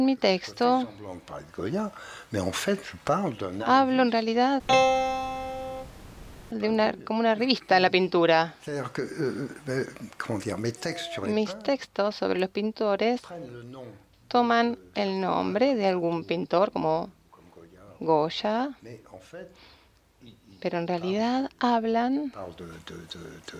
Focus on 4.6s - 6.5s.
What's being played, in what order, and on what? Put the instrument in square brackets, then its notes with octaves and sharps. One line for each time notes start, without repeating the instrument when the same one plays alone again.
[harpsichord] C4 C5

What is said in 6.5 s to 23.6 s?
de una como una revista la pintura. Mis textos sobre los pintores toman el nombre de algún pintor como Goya, pero en realidad hablan